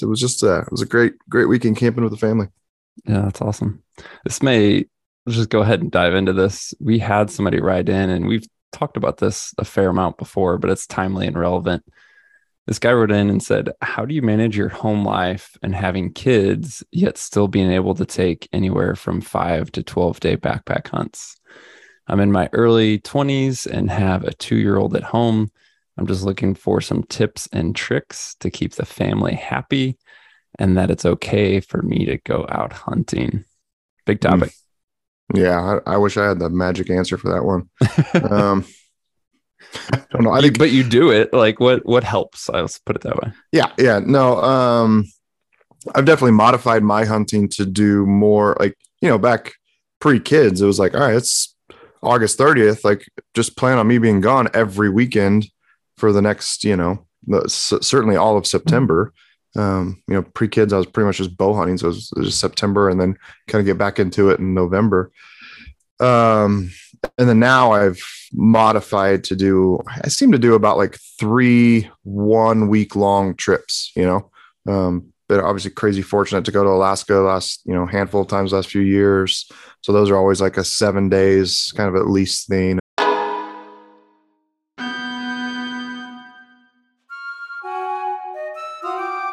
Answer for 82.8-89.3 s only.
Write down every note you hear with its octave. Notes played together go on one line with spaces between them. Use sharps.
G#3 D#4 B4
B3 G6
C#6 F6
F#4 G#5
D#5
E6
F4 F#4 D#6 F6
G5 D6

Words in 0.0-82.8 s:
It was just a it was a great great weekend camping with the family. Yeah, that's awesome. This may just go ahead and dive into this. We had somebody ride in, and we've talked about this a fair amount before, but it's timely and relevant. This guy wrote in and said, How do you manage your home life and having kids, yet still being able to take anywhere from five to 12 day backpack hunts? I'm in my early 20s and have a two year old at home. I'm just looking for some tips and tricks to keep the family happy and that it's okay for me to go out hunting. Big topic. Yeah, I, I, wish I had the magic answer for that one. Um, I don't know. I think, but you do it. Like, what what helps? I'll put it that way. Yeah, yeah. No, um, I've definitely modified my hunting to do more. Like, you know, back pre kids, it was like, all right, it's August thirtieth. Like, just plan on me being gone every weekend for the next, you know, certainly all of September um, you know, pre kids, I was pretty much just bow hunting. So it was, it was, September and then kind of get back into it in November. Um, and then now I've modified to do, I seem to do about like three one week long trips, you know, um, but obviously crazy fortunate to go to Alaska last, you know, handful of times last few years. So those are always like a seven days kind of at least thing.